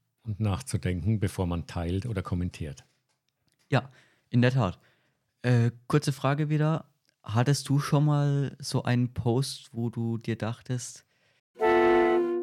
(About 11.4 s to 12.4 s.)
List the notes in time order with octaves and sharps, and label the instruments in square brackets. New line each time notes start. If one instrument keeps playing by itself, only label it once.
[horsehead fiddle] B3 F4 [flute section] A4 E5 F#5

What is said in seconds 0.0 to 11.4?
und nachzudenken, bevor man teilt oder kommentiert. Ja, in der Tat. Äh, kurze Frage wieder. Hattest du schon mal so einen Post, wo du dir dachtest,